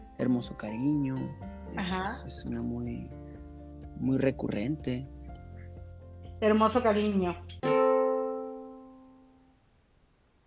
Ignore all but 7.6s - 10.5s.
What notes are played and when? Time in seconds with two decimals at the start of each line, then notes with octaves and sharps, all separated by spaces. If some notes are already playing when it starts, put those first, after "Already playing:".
7.63 C4 A4 A#4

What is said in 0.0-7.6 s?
Hermoso Cariño, es una muy muy recurrente. Hermoso cariño.